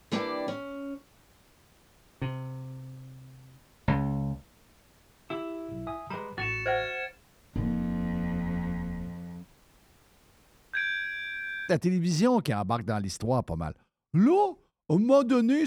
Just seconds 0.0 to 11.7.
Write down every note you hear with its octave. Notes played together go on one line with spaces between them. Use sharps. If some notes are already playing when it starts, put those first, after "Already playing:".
E3 G3 A#3 D4 D5 G5
C#4
C3
C#2
E4 G4 E6
B1
E5 G#5 D#6
G3 G#3 B4 A#5 B5
A1 F#4 A6 C#7 E7
C5 E5 F#5 F6 G#6 D7
D#1 F2
G6 G#6 D7